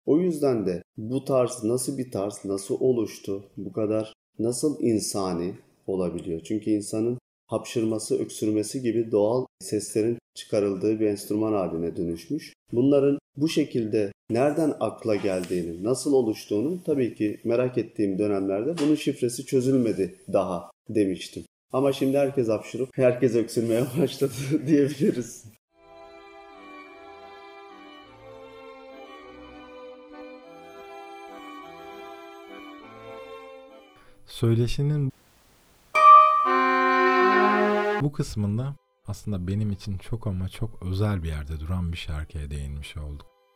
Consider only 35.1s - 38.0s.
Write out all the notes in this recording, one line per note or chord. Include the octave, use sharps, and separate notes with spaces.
D#5 D6
C4 F#4
G#3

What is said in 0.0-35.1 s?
O yüzden de bu tarz nasıl bir tarz, nasıl oluştu, bu kadar nasıl insani olabiliyor? Çünkü insanın hapşırması, öksürmesi gibi doğal seslerin çıkarıldığı bir enstrüman haline dönüşmüş. Bunların bu şekilde nereden akla geldiğini, nasıl oluştuğunu tabii ki merak ettiğim dönemlerde bunun şifresi çözülmedi daha demiştim. Ama şimdi herkes hapşırıp herkes öksürmeye başladı diyebiliriz. Söyleşinin